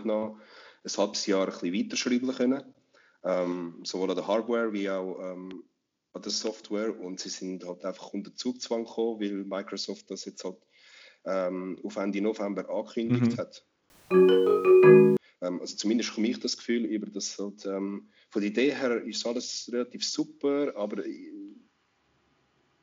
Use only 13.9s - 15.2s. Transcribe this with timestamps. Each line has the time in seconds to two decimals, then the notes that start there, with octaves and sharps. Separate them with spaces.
14.10 F#3 F#4
14.14 C#4
14.29 A#4
14.46 G#4
14.65 F#4
14.83 D#3 G#3 C#4 F#4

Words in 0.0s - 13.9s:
noch ein halbes Jahr ein bisschen weiterschreiben können. Ähm, sowohl an der Hardware wie auch ähm, an der Software. Und sie sind halt einfach unter Zugzwang gekommen, weil Microsoft das jetzt halt ähm, auf Ende November angekündigt mhm. hat.